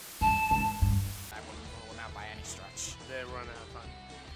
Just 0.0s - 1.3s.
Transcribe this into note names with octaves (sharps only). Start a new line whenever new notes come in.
G2 A5
G#2
G2